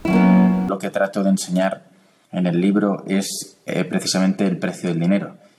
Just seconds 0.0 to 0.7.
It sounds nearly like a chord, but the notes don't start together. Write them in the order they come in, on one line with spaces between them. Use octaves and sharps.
E4 F#3 C#4 A#3 B3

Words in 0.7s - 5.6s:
lo que trato de enseñar en el libro es eh, precisamente el precio del dinero,